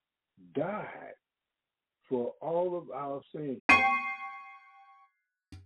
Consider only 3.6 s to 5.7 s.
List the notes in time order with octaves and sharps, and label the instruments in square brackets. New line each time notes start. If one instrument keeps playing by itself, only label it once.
[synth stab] G5 C#6 [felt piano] C7 D#7